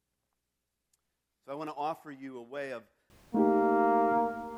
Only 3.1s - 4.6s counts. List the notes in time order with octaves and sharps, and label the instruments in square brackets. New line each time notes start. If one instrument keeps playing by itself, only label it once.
[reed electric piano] A3 D#4 G4 [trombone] A#3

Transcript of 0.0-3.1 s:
So I want to offer you a way of